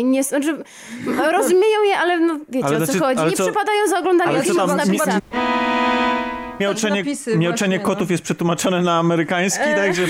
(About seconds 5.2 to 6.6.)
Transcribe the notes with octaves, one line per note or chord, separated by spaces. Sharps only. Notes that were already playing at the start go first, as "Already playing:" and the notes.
A#3 B3 D#4 E4